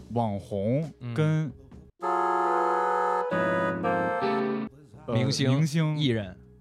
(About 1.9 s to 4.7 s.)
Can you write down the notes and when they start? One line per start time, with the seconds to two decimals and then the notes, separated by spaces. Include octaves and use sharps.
2.02 F#3 F4 G#4 A4
2.46 B4
3.31 F2 G#2 F3 D#4 E4 B4 C#5
3.84 A#3 A4 C5
4.22 C#3 A3 B3 G4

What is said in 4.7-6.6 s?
呃明星明星艺人